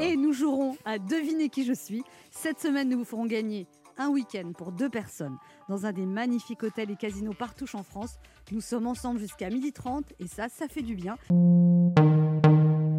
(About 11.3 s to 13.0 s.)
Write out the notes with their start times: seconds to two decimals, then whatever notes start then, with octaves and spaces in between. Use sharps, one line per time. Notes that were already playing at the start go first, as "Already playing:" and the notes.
Already playing: F3
11.97 D#3
12.44 D#3